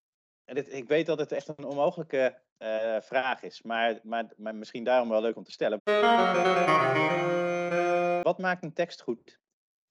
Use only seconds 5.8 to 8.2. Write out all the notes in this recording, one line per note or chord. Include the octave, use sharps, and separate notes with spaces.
G#3
A#3
F#3
F3
F#3
F3
D#3
C3
D#3
F3
F3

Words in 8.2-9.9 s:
Wat maakt een tekst goed?